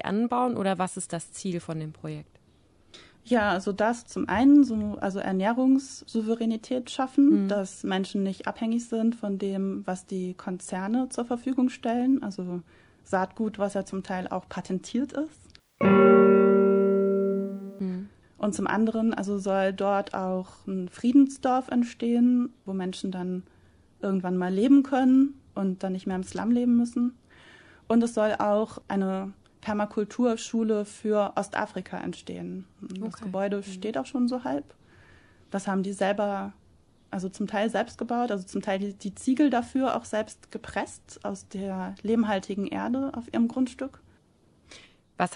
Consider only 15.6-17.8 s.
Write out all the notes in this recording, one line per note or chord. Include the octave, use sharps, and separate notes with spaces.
G3 A#3 C#5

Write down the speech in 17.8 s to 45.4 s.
Mhm. Und zum anderen, also soll dort auch ein Friedensdorf entstehen, wo Menschen dann irgendwann mal leben können und dann nicht mehr im Slum leben müssen. Und es soll auch eine Permakulturschule für Ostafrika entstehen. Das okay. Gebäude mhm. steht auch schon so halb. Das haben die selber, also zum Teil selbst gebaut, also zum Teil die, die Ziegel dafür auch selbst gepresst aus der lehmhaltigen Erde auf ihrem Grundstück. Was